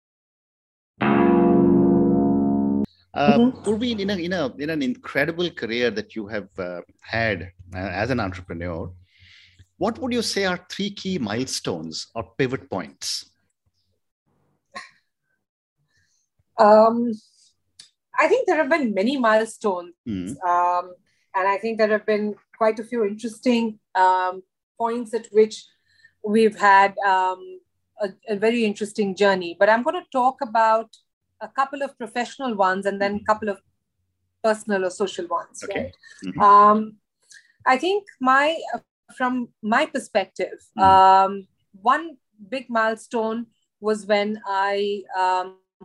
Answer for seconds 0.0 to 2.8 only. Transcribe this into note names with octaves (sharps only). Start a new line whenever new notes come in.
F#1 C#2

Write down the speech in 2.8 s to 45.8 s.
Uh, mm-hmm. Purvi, in, a, in, a, in an incredible career that you have uh, had uh, as an entrepreneur, what would you say are three key milestones or pivot points? Um, I think there have been many milestones, mm. um, and I think there have been quite a few interesting um, points at which we've had um, a, a, very interesting journey. But I'm going to talk about a couple of professional ones and then a couple of personal or social ones. Okay. Right? Mm-hmm. Um, I think my from my perspective, mm. one big milestone was when I um,